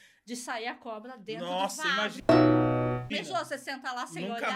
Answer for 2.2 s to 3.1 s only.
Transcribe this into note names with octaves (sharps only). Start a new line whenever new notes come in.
B2 F#3 D#4 F4 E5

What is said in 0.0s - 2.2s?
de sair a cobra dentro Nossa, do vaso.